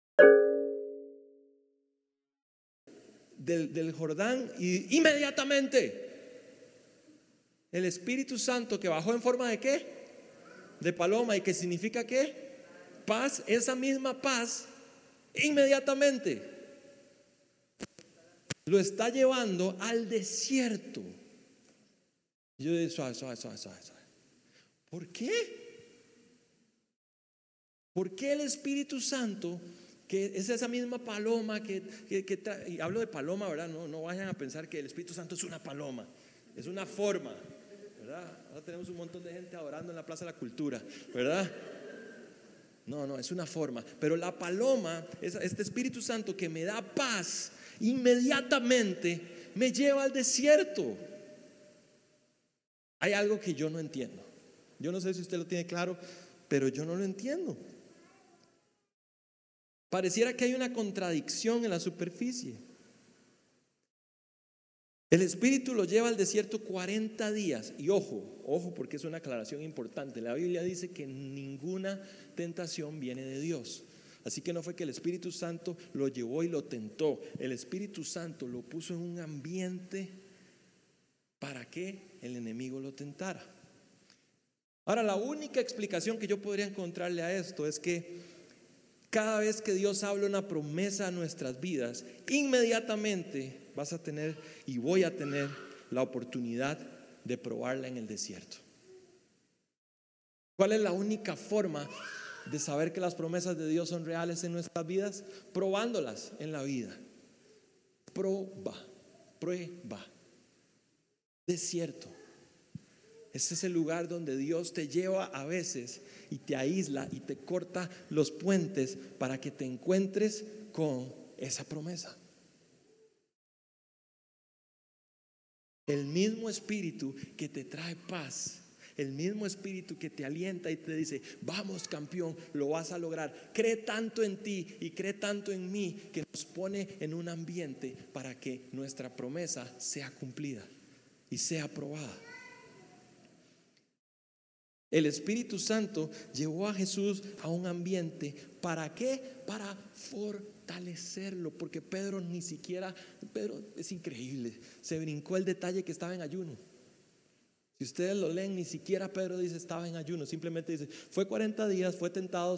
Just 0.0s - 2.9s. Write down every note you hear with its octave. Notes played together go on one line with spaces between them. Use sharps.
C#4 G#4 A#4 C5 D5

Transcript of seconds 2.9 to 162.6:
Del, del Jordán y inmediatamente el Espíritu Santo que bajó en forma de qué? De paloma y que significa qué? Paz, esa misma paz, inmediatamente lo está llevando al desierto. Yo digo, suave, suave, suave, suave, ¿Por qué? ¿Por qué el Espíritu Santo, que es esa misma paloma que, y hablo de paloma, ¿verdad? No, no vayan a pensar que el Espíritu Santo es una paloma, es una forma, ¿verdad? Ahora tenemos un montón de gente adorando en la Plaza de la Cultura, ¿verdad? No, no, es una forma. Pero la paloma, este Espíritu Santo que me da paz, inmediatamente me lleva al desierto. Hay algo que yo no entiendo. Yo no sé si usted lo tiene claro, pero yo no lo entiendo. Pareciera que hay una contradicción en la superficie. El Espíritu lo lleva al desierto 40 días. Y ojo, ojo porque es una aclaración importante. La Biblia dice que ninguna tentación viene de Dios. Así que no fue que el Espíritu Santo lo llevó y lo tentó. El Espíritu Santo lo puso en un ambiente para que el enemigo lo tentara. Ahora, la única explicación que yo podría encontrarle a esto es que cada vez que Dios habla una promesa a nuestras vidas, inmediatamente vas a tener y voy a tener la oportunidad de probarla en el desierto. ¿Cuál es la única forma de saber que las promesas de Dios son reales en nuestras vidas? Probándolas en la vida. Proba, prueba. Desierto. Ese es el lugar donde Dios te lleva a veces y te aísla y te corta los puentes para que te encuentres con esa promesa. El mismo espíritu que te trae paz, El mismo espíritu que te alienta y te dice, vamos campeón, lo vas a lograr. Cree tanto en ti y cree tanto en mí que nos pone en un ambiente para que nuestra promesa sea cumplida y sea aprobada. El Espíritu Santo llevó a Jesús a un ambiente. ¿Para qué? Para fortalecerlo. Porque Pedro ni siquiera, Pedro es increíble, se brincó el detalle que estaba en ayuno. Si ustedes lo leen, ni siquiera Pedro dice estaba en ayuno, simplemente dice, fue 40 días, fue tentado,